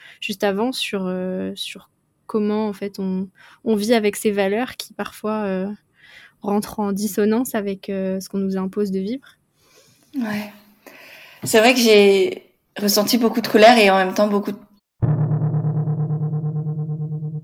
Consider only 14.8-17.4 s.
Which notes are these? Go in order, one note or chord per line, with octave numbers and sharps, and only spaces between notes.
A#2 D3 D#3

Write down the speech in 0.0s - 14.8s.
juste avant sur sur comment en fait on, vit avec ces valeurs qui parfois euh, rentrent en dissonance avec euh, ce qu'on nous impose de vivre. Ouais. C'est vrai que j'ai ressenti beaucoup de colère et en même temps beaucoup de